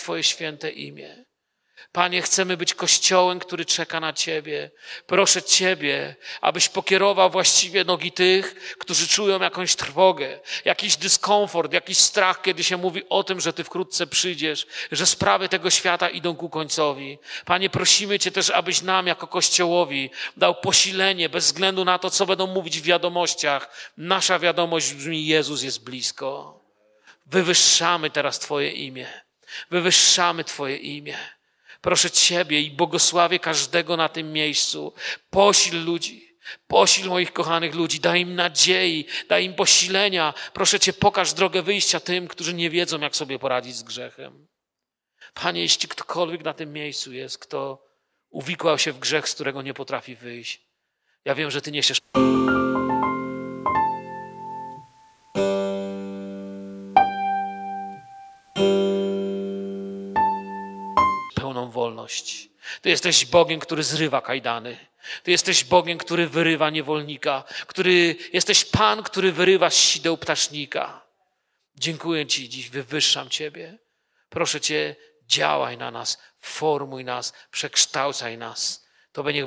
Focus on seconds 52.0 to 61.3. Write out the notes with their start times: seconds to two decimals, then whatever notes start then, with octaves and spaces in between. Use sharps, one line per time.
52.15 F2 C3 F3 A3 D6
52.34 D6
52.48 F6
52.55 D6
52.75 C6
52.89 A5
53.03 C6
53.66 C6
53.75 A5
55.35 G2 G3 D4
56.96 G5
58.56 G2 G3 F4
60.16 A5
60.97 C6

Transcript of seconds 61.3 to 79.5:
pełną wolność. Ty jesteś Bogiem, który zrywa kajdany. Ty jesteś Bogiem, który wyrywa niewolnika, który jesteś Pan, który wyrywa z sideł ptasznika. Dziękuję Ci dziś, wywyższam Ciebie. Proszę Cię, działaj na nas, formuj nas, przekształcaj nas. To niech